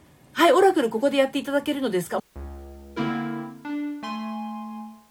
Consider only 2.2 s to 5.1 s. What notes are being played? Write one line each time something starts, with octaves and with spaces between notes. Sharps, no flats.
C#2
D3 A#3 C4 E4 A#4
D4
A3 G#5 C6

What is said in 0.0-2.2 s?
はい、オラクルここでやっていただけるのですか？